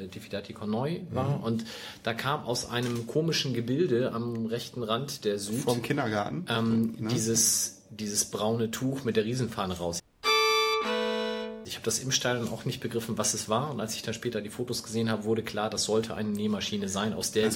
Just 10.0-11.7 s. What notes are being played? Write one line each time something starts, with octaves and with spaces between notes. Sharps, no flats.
A4 D6
A3 B4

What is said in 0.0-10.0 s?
äh, Defidati Cornoi war und da kam aus einem komischen Gebilde am rechten Rand der Süd Vom Kindergarten. ähm, Ne? dieses, dieses braune Tuch mit der Riesenfahne raus.